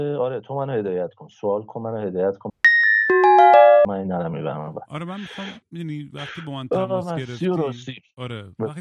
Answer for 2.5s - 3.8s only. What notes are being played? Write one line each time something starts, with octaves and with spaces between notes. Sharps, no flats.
A#6
A6
F#4
G#5
F5
D5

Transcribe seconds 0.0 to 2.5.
آره تو منو هدایت کن. سوال کن منو هدایت کن.